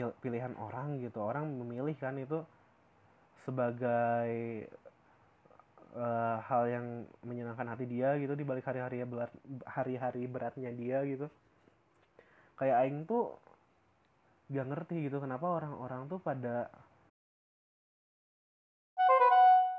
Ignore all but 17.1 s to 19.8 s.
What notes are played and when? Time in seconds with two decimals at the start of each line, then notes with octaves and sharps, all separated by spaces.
18.98 F#5
19.09 C5
19.20 B4
19.31 F#5